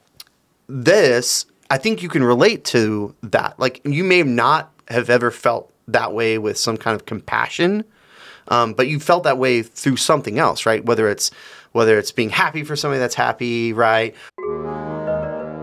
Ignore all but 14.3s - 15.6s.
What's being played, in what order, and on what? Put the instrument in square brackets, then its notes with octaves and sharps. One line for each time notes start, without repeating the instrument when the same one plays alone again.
[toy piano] F#4
[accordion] D#2 [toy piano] G#4
[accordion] G#3
D#3
[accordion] D#2 [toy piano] B4 D#5
[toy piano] A#4 D5
[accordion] D#2
[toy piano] B4